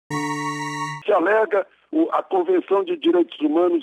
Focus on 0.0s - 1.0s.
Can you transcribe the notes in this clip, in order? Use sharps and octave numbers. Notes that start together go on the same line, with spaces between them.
D3 A#5 C#6 B6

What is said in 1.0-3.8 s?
se alega o, a Convenção de Direitos Humanos